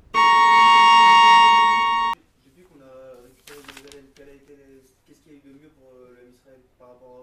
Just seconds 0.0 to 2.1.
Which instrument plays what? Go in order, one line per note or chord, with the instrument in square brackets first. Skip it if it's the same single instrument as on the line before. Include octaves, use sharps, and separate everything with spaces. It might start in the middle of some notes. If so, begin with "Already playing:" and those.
[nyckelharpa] A#5 C#6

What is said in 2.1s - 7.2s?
depuis qu'on a récupéré Jérusalem, qu'est-ce qu'il y a eu de mieux pour euh, l'homme Israël par rapport à